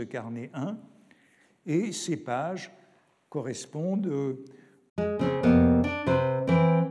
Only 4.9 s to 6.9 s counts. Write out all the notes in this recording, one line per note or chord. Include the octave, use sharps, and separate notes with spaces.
G#3
C#3 C4 C#4
F2 C3 A#3 B3
D4
C3 B4 C5
E3 C4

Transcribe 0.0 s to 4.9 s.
carnet 1, et ces pages correspondent